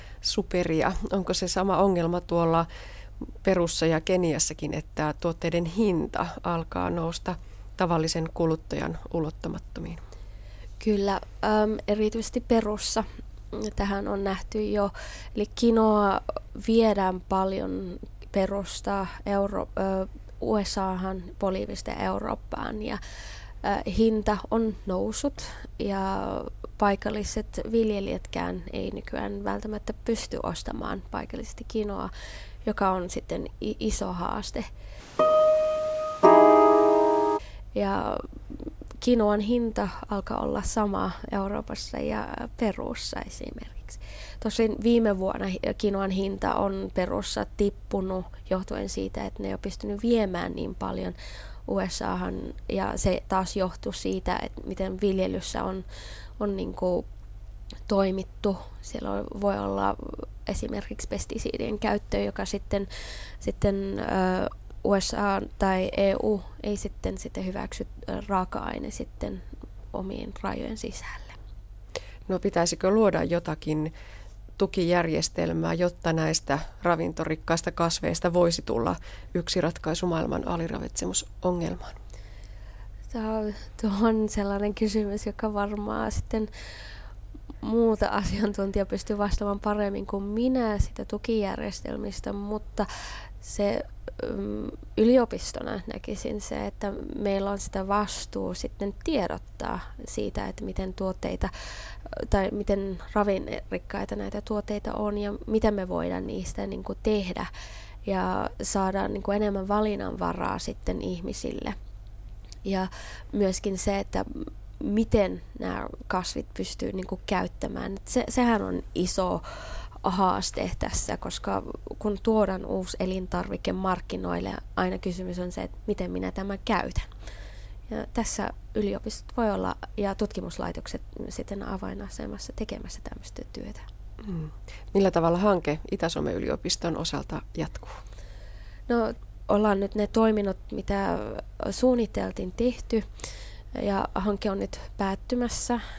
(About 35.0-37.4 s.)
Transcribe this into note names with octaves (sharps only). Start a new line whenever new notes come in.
D#5
D#4 E4 G4 G#4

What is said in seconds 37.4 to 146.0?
Ja kinoan hinta alkaa olla sama Euroopassa ja Perussa esimerkiksi. Tosin viime vuonna kinoan hinta on Perussa tippunut johtuen siitä, että ne ei ole pystynyt viemään niin paljon USAhan ja se taas johtuu siitä, että miten viljelyssä on, on niin kuin toimittu. Siellä voi olla esimerkiksi pestisiidien käyttö, joka sitten, sitten USA tai EU ei sitten, sitten hyväksy raaka-aine sitten omien rajojen sisälle. No pitäisikö luoda jotakin tukijärjestelmää, jotta näistä ravintorikkaista kasveista voisi tulla yksi ratkaisu maailman aliravitsemusongelmaan? Tämä on sellainen kysymys, joka varmaan sitten muuta asiantuntija pystyy vastaamaan paremmin kuin minä sitä tukijärjestelmistä, mutta se mm, yliopistona näkisin se, että meillä on sitä vastuu sitten tiedottaa siitä, että miten tuotteita tai miten ravinrikkaita näitä tuotteita on ja miten me voidaan niistä niin kuin tehdä ja saada niin kuin enemmän valinnanvaraa sitten ihmisille. Ja myöskin se, että miten nämä kasvit pystyy niin kuin käyttämään. Se, sehän on iso haaste tässä, koska kun tuodaan uusi elintarvike markkinoille, aina kysymys on se, että miten minä tämän käytän. Ja tässä yliopistot voi olla ja tutkimuslaitokset sitten avainasemassa tekemässä tämmöistä työtä. Mm. Millä tavalla hanke Itä-Suomen yliopiston osalta jatkuu? No ollaan nyt ne toiminnot, mitä suunniteltiin tehty ja hanke on nyt päättymässä.